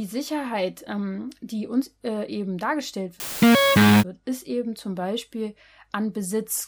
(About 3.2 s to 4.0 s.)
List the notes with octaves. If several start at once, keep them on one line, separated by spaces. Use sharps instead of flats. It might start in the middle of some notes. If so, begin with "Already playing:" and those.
A#3
C#5
G#2